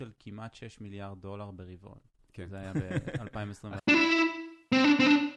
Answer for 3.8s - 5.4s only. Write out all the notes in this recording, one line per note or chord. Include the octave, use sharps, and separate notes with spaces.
D4
E4
C4
D4
C4
D4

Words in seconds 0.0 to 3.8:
של כמעט 6 מיליארד דולר ברבעון. כן. זה היה ב-2021.